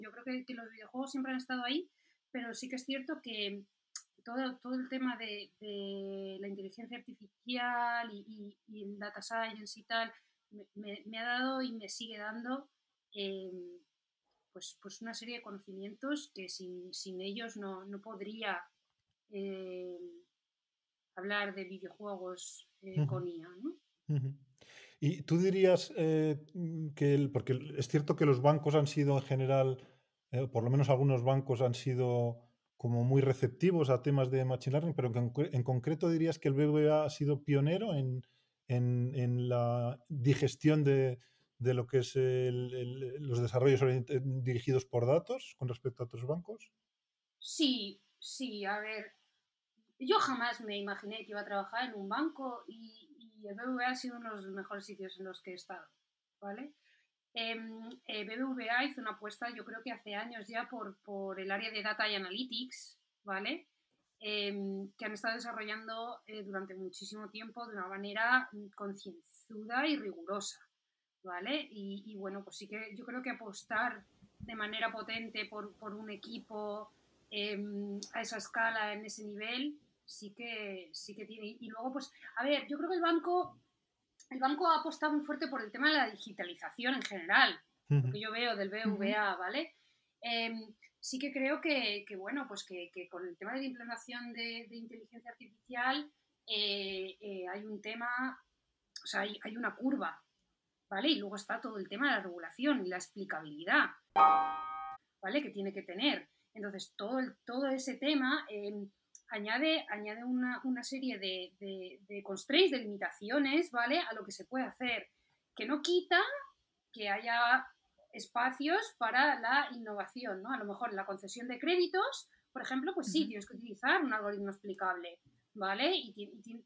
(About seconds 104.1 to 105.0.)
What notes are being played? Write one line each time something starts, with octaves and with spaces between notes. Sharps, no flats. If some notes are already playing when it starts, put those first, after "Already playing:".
G5 A#5 C#6 D#6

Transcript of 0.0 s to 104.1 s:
Yo creo que, que, los videojuegos siempre han estado ahí, pero sí que es cierto que todo, todo el tema de, de la inteligencia artificial y, y, el data science y tal me, me, ha dado y me sigue dando em, pues, pues una serie de conocimientos que sin, sin ellos no, no podría em, hablar de videojuegos eh, con IA. ¿no? Y tú dirías eh, que, el, porque es cierto que los bancos han sido en general, eh, por lo menos algunos bancos han sido como muy receptivos a temas de Machine Learning, pero en, concreto dirías que el BBVA ha sido pionero en, en, la digestión de, de, lo que es los desarrollos dirigidos por datos con respecto a otros bancos. Sí, sí, a ver, yo jamás me imaginé que iba a trabajar en un banco y, y el BBVA ha sido uno de los mejores sitios en los que he estado, ¿vale? Em, eh, BBVA hizo una apuesta, yo creo que hace años ya, por, por el área de Data y Analytics, ¿vale? Em, que han estado desarrollando eh, durante muchísimo tiempo de una manera concienzuda y rigurosa, ¿vale? Y, bueno, pues sí que yo creo que apostar de manera potente por, por un equipo em, a esa escala, en ese nivel, sí que, sí que tiene. Y luego, pues, a ver, yo creo que el banco, el banco ha apostado muy fuerte por el tema de la digitalización en general, lo que yo veo del BVA, ¿vale? Sí que creo que, bueno, pues que, con el tema de la implementación de, inteligencia artificial eh, eh, hay un tema, o sea, hay, una curva, ¿vale? Y luego está todo el tema de la regulación y la explicabilidad,